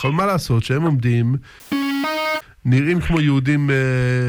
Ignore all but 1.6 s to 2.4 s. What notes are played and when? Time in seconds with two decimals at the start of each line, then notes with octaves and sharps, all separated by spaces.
1.72 C#4
2.04 D#5 A#5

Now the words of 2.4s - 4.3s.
נראים כמו יהודים אה,